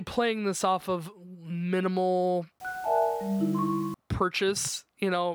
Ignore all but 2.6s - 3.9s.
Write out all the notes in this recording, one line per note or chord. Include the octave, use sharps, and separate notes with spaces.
F#5 F#6
A#4 D5 E5 G#5 A5
G3
D3 D#4 E4
C6 C#6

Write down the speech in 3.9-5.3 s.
purchase, you know,